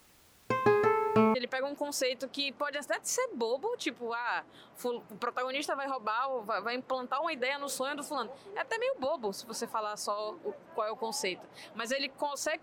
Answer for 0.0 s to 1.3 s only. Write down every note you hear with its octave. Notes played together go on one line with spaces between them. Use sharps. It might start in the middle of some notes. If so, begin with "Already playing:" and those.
C5
G#4
A4
A3